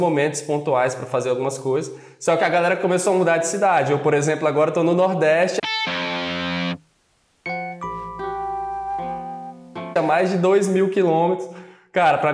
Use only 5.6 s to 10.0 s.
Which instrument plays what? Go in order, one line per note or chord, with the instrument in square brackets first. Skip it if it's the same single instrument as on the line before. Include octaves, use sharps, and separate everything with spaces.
[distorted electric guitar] A4
F2
[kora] F3 [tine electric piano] F#5 C#7
[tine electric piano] A1 B5 D6
[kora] F#4 G4 [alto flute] G5
[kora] F3 B3
F3 A3 C#4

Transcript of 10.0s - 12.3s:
a mais de 2 mil quilômetros. Cara, para